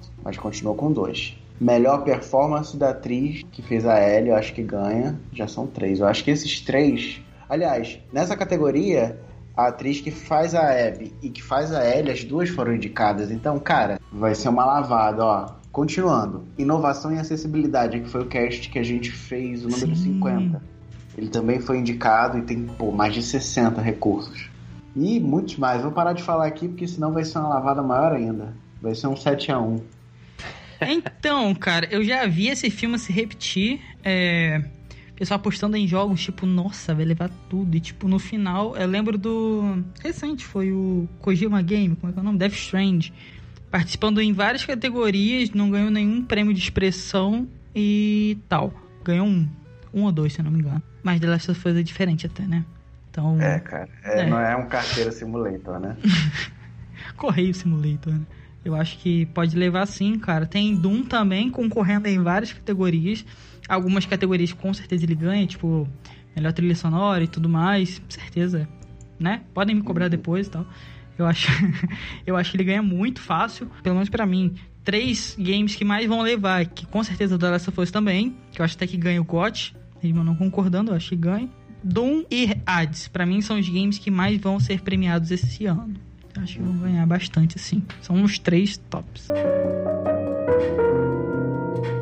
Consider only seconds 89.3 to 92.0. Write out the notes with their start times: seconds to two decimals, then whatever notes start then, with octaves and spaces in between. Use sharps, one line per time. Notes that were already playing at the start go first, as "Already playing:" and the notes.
Already playing: G2 D5
89.44 F#3 C#5
89.64 F#3 D5
89.86 G2 D#5
90.06 G2 D#5
90.26 G2 C#5
90.48 E2 B4
90.69 F3
90.78 A#4
90.89 C3
91.10 F3
91.30 C3
91.51 F3
91.72 B2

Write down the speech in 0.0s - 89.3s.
mas continuou com dois. Melhor performance da atriz que fez a Ellie, eu acho que ganha, já são três. Eu acho que esses três. Aliás, nessa categoria, a atriz que faz a Abby e que faz a Ellie, as duas foram indicadas. Então, cara, vai ser uma lavada, ó. Continuando, inovação e acessibilidade, que foi o cast que a gente fez, o número Sim. 50. Ele também foi indicado e tem pô, mais de 60 recursos. E muitos mais. Vou parar de falar aqui porque senão vai ser uma lavada maior ainda. Vai ser um 7 a 1 Então, cara, eu já vi esse filme se repetir. É pessoal apostando em jogos, tipo, nossa, vai levar tudo. E, tipo, no final, eu lembro do. Recente, foi o Kojima Game, como é que é o nome? Death Strange. Participando em várias categorias, não ganhou nenhum prêmio de expressão e tal. Ganhou um. Um ou dois, se eu não me engano. Mas The Last of Us é diferente até, né? Então. É, cara. É, é. Não é um carteira simulator, né? Correio simulator, né? Eu acho que pode levar sim, cara. Tem Doom também concorrendo em várias categorias. Algumas categorias com certeza ele ganha, tipo, melhor trilha sonora e tudo mais, certeza, né? Podem me cobrar depois e tal. Eu acho, eu acho que ele ganha muito fácil, pelo menos para mim. Três games que mais vão levar, que com certeza o The Last of Us também, que eu acho até que ganha o GOT, mesmo não concordando, eu acho que ganha. Doom e Hades, para mim são os games que mais vão ser premiados esse ano. Acho que vão ganhar bastante, assim. São os três tops.